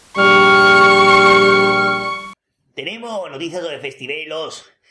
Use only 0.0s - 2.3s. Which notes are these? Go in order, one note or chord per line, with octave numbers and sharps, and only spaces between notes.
A#1 G3 C#6 F6